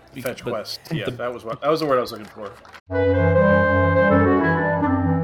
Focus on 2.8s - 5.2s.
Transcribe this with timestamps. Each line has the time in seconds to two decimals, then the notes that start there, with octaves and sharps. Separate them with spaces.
2.88 F#2 B4
3.04 F#2
3.14 E3 C5
3.33 G3 C5
3.49 F#2
3.64 F#2
3.80 E3
3.95 G3 C5
4.10 F#2 A4
4.25 F#2 F#4
4.40 E3 E4
4.56 G3 D4
4.71 F#2
4.81 D4
4.86 F#2 C4
5.01 E3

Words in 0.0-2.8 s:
fetch quest, yeah, the, that was what that was the word I was looking for.